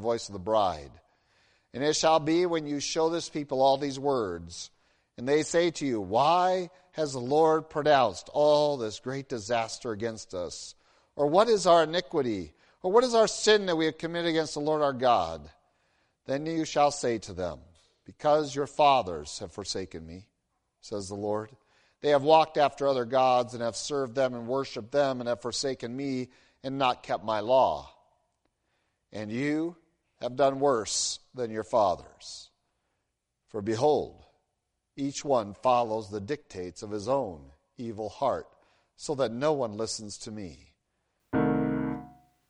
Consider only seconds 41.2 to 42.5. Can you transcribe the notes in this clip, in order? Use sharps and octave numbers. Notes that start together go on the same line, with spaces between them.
C2 C3 D#3 A3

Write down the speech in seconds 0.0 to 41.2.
the voice of the bride. And it shall be when you show this people all these words, and they say to you, Why has the Lord pronounced all this great disaster against us? Or what is our iniquity? Or what is our sin that we have committed against the Lord our God? Then you shall say to them, Because your fathers have forsaken me, says the Lord. They have walked after other gods and have served them and worshipped them and have forsaken me and not kept my law. And you have done worse than your fathers. For behold, each one follows the dictates of his own evil heart, so that no one listens to me.